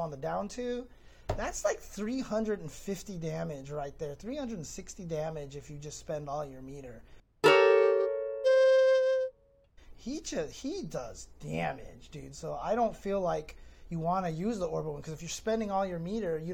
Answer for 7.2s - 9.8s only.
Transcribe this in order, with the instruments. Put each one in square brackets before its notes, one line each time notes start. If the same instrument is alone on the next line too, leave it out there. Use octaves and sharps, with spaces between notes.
[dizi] G4 [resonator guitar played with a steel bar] A4 A#4 C#5
[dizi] C5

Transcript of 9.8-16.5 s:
He just he does damage, dude. So I don't feel like you want to use the orbital one because if you're spending all your meter, you